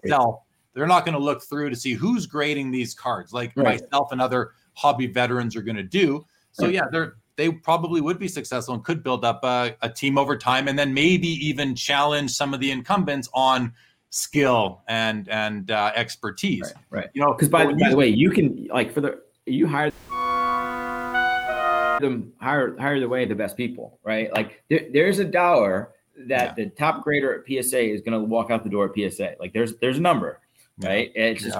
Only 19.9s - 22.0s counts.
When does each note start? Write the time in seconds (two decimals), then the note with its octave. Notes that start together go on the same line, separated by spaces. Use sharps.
20.09 B3 F4 C#6
21.13 F#5
21.47 A#3 F4 D#5